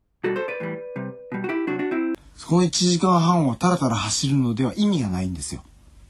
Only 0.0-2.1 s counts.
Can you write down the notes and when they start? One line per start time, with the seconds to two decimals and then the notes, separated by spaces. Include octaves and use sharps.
0.24 B2 G3 F#4 A4
0.36 A4 C5
0.48 B4 D5
0.60 A2 E3 G3
0.96 C3 G3
1.32 B2 G3
1.44 F#4
1.49 E4 G4
1.67 C3 F#3 D4 F#4
1.79 D4 F#4
1.91 C4 E4